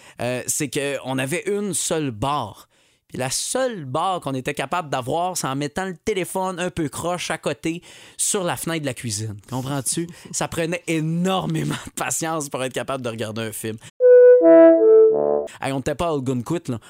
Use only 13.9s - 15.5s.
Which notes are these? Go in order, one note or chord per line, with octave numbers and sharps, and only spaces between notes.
B4
E4
A4
D2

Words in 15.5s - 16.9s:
On n'était pas à Algonquin, là.